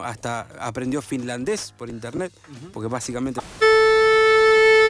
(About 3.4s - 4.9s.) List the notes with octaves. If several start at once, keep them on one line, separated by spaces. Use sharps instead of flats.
A4